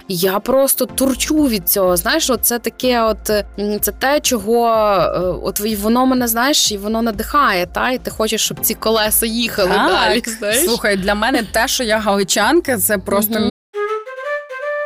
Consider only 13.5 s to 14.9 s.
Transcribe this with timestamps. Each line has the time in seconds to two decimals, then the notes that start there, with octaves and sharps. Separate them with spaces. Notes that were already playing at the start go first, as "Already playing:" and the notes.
13.74 G#4
13.87 A4
14.06 C5
14.16 C5
14.24 D5
14.49 C5
14.61 D5